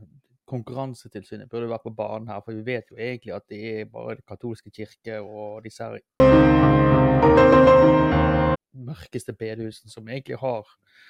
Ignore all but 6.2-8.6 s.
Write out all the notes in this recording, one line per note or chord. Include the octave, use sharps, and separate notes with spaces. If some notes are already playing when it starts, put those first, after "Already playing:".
Already playing: C#2 C4 C5
D#3
C#2
C3
D#2 A#4
C4 C5
D#3 C4 C5
C4 C5
D#3
D#2